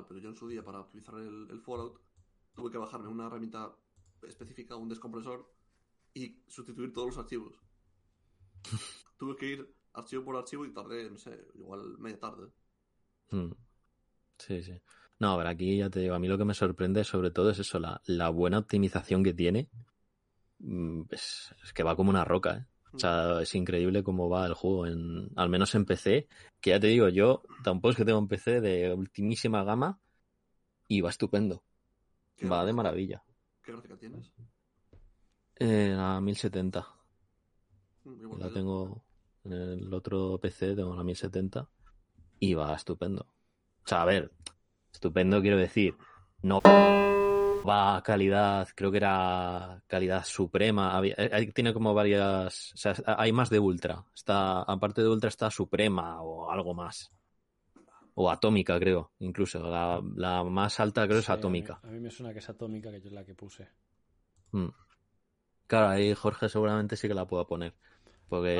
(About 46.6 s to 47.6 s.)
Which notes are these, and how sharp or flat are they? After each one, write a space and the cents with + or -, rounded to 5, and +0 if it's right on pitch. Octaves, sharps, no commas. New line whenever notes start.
G3 +40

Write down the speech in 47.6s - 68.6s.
va a calidad, creo que era calidad suprema, había, tiene como varias, o sea, hay más de ultra, está, aparte de ultra está suprema o algo más. O atómica, creo, incluso. La, la más alta creo sí, es atómica. A mí, a mí, me suena que es atómica, que yo es la que puse. Mm. Claro, ahí Jorge seguramente sí que la pueda poner. Porque